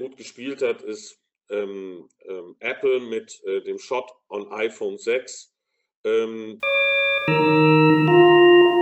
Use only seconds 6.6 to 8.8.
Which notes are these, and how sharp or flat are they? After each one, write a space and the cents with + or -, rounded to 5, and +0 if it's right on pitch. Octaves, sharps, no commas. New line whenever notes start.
C#5 +0 D6 +25
D#3 +0 A#5 +10 E6 +0
F4 +10 A#5 +0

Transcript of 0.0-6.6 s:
gut gespielt hat, ist ähm, ähm, Apple mit äh, dem Shot on iPhone 6 ähm,